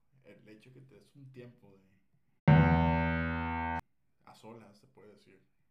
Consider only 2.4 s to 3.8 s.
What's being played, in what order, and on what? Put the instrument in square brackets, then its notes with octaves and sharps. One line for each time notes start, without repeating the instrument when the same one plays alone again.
[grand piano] E2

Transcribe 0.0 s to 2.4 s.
el hecho que te des un tiempo de